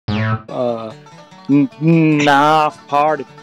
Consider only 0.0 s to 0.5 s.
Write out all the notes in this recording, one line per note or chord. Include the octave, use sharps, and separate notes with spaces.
G#2
A2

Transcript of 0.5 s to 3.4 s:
uh, knife party